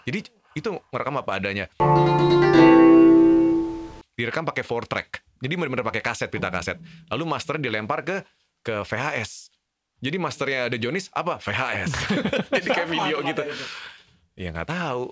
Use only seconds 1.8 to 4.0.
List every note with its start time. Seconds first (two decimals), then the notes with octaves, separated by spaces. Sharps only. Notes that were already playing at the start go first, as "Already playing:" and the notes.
Already playing: D3 F3 A3 D4
1.96 F4
2.06 F4
2.19 F4
2.30 F4
2.42 G4
2.53 C3 E3 A3 E4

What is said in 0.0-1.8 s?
Jadi itu ngerekam apa adanya.